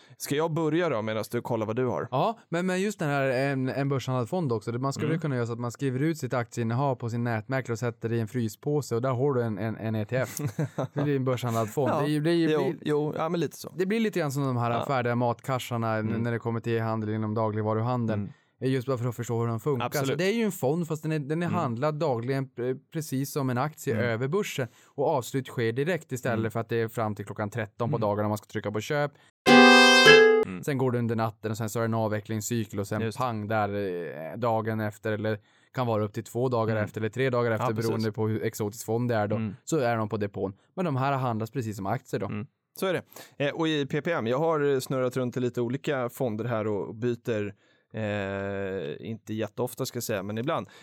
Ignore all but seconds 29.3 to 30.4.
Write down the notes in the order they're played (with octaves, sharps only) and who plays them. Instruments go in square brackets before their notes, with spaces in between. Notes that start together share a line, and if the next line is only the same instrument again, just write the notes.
[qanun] B3 G4 G#4 [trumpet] C5
[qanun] G#4 [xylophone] A4 G#6 E7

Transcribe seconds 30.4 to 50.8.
Sen går det under natten och sen så är det en avvecklingscykel och sen Just pang där eh, dagen efter eller kan vara upp till två dagar efter eller tre dagar efter precis. beroende på hur exotisk fond det är då. Så är de på depån. Men de här handlas precis som aktier då. Så är det. Eh, och i PPM, jag har snurrat runt i lite olika fonder här och byter Eh, inte jätteofta ska jag säga, men ibland.